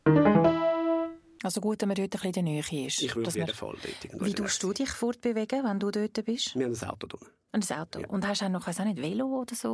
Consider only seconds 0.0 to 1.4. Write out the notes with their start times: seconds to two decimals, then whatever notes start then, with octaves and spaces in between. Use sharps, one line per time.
0.06 D#3
0.16 D4
0.25 G#3
0.35 E3
0.44 E4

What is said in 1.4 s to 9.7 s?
Also gut, wenn man dort ein bisschen in der Nähe ist. Ich würde auf jeden Fall dort Wie tust du dich fortbewegen, wenn du dort bist? Wir haben ein Auto drin. Und das Auto. Ja. Und hast du auch noch, auch nicht, Velo oder so?